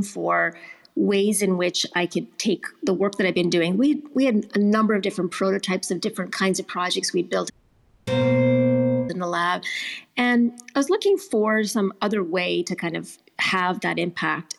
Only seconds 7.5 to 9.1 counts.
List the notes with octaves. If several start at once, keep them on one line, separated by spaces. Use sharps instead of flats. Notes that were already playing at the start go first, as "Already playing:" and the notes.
B2 A#3 C5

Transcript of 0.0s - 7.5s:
for ways in which I could take the work that I've been doing. We we had a number of different prototypes of different kinds of projects we built